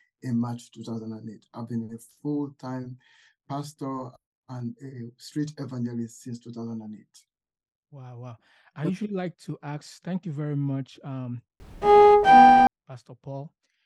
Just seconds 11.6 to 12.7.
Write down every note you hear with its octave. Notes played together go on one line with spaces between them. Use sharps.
G#4
B3 G5